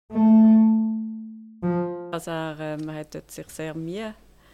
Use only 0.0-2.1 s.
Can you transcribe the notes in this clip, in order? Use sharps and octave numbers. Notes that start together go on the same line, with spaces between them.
A3
F3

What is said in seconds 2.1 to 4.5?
Also er ähm, hat sich sehr Mühe